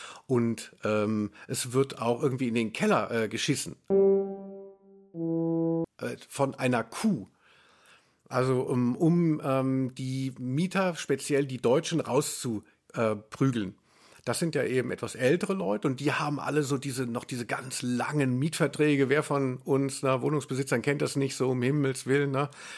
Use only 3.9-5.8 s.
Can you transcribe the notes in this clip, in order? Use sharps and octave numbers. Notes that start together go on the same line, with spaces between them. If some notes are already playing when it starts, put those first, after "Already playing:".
Already playing: G3
E3